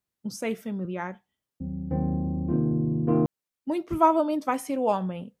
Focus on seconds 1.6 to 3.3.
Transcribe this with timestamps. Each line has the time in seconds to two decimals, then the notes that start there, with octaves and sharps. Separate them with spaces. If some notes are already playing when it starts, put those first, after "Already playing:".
Already playing: D#2 D#3 F#3 C4
1.91 D#2 D#3 F#3 C4
2.49 C3 D#3 A#3 F4
3.07 C3 D#3 A#3 F4